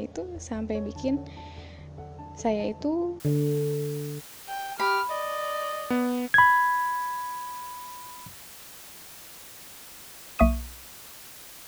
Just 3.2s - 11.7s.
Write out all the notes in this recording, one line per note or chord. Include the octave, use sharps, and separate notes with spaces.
D3
G5
G4 B5 F6
D5 D#5
B3
B5 G#6
B1 A#3 E5 C#6 D#6 D#7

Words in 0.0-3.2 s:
itu sampai bikin saya itu